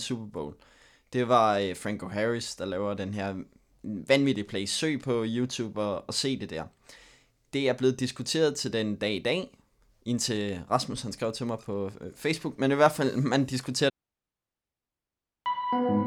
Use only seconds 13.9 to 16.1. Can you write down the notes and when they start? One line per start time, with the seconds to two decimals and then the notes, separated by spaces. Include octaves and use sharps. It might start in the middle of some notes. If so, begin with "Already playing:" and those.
15.46 B5
15.73 B3
15.89 G#2